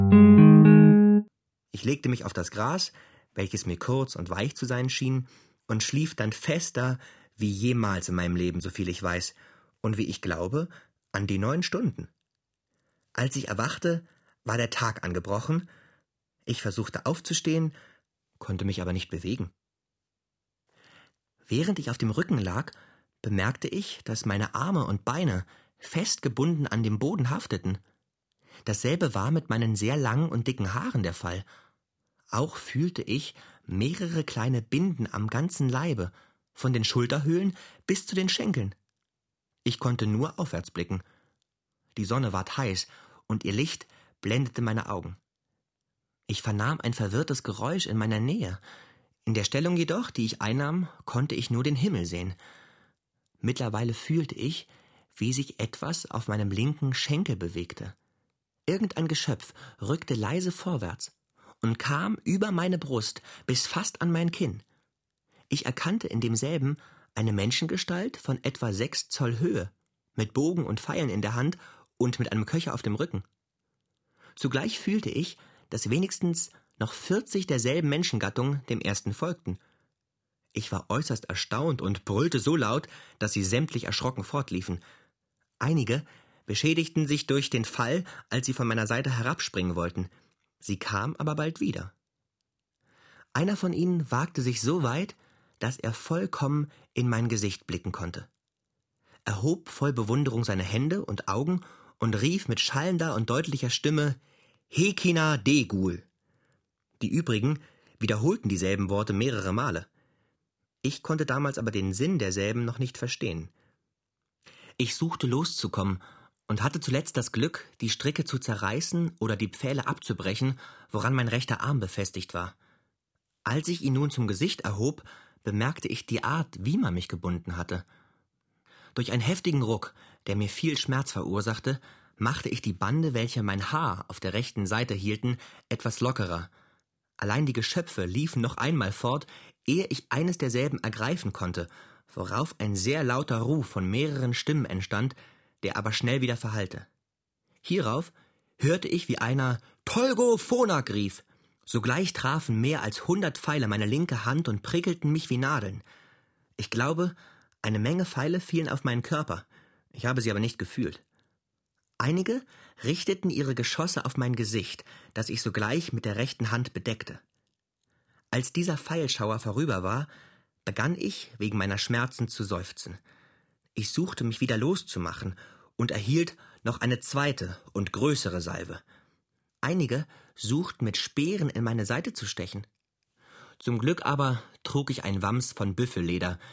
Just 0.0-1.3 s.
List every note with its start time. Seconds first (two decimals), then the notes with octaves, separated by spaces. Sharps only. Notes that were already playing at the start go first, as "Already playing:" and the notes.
Already playing: G2
0.12 G#3
0.38 D#3
0.65 G#3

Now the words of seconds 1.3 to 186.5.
Ich legte mich auf das Gras, welches mir kurz und weich zu sein schien, und schlief dann fester wie jemals in meinem Leben, so viel ich weiß, und wie ich glaube, an die neun Stunden. Als ich erwachte, war der Tag angebrochen, ich versuchte aufzustehen, konnte mich aber nicht bewegen. Während ich auf dem Rücken lag, bemerkte ich, dass meine Arme und Beine festgebunden an dem Boden hafteten. Dasselbe war mit meinen sehr langen und dicken Haaren der Fall. Auch fühlte ich mehrere kleine Binden am ganzen Leibe, von den Schulterhöhlen bis zu den Schenkeln. Ich konnte nur aufwärts blicken. Die Sonne ward heiß, und ihr Licht blendete meine Augen. Ich vernahm ein verwirrtes Geräusch in meiner Nähe. In der Stellung jedoch, die ich einnahm, konnte ich nur den Himmel sehen. Mittlerweile fühlte ich, wie sich etwas auf meinem linken Schenkel bewegte. Irgendein Geschöpf rückte leise vorwärts und kam über meine Brust bis fast an mein Kinn. Ich erkannte in demselben eine Menschengestalt von etwa sechs Zoll Höhe, mit Bogen und Pfeilen in der Hand und mit einem Köcher auf dem Rücken. Zugleich fühlte ich, dass wenigstens noch vierzig derselben Menschengattung dem ersten folgten. Ich war äußerst erstaunt und brüllte so laut, dass sie sämtlich erschrocken fortliefen. Einige beschädigten sich durch den Fall, als sie von meiner Seite herabspringen wollten. Sie kam aber bald wieder. Einer von ihnen wagte sich so weit, dass er vollkommen in mein Gesicht blicken konnte. Er hob voll Bewunderung seine Hände und Augen und rief mit schallender und deutlicher Stimme Hekina Degul. Die übrigen wiederholten dieselben Worte mehrere Male. Ich konnte damals aber den Sinn derselben noch nicht verstehen. Ich suchte loszukommen und hatte zuletzt das Glück, die Stricke zu zerreißen oder die Pfähle abzubrechen, woran mein rechter Arm befestigt war. Als ich ihn nun zum Gesicht erhob, bemerkte ich die Art, wie man mich gebunden hatte. Durch einen heftigen Ruck, der mir viel Schmerz verursachte, machte ich die Bande, welche mein Haar auf der rechten Seite hielten, etwas lockerer. Allein die Geschöpfe liefen noch einmal fort, ehe ich eines derselben ergreifen konnte, worauf ein sehr lauter Ruf von mehreren Stimmen entstand, der aber schnell wieder verhallte. Hierauf hörte ich, wie einer Tolgo Phonak rief. Sogleich trafen mehr als hundert Pfeile meine linke Hand und prickelten mich wie Nadeln. Ich glaube, eine Menge Pfeile fielen auf meinen Körper. Ich habe sie aber nicht gefühlt. Einige richteten ihre Geschosse auf mein Gesicht, das ich sogleich mit der rechten Hand bedeckte. Als dieser Pfeilschauer vorüber war, begann ich wegen meiner Schmerzen zu seufzen. Ich suchte mich wieder loszumachen und erhielt noch eine zweite und größere Salve. Einige suchten mit Speeren in meine Seite zu stechen. Zum Glück aber trug ich ein Wams von Büffelleder,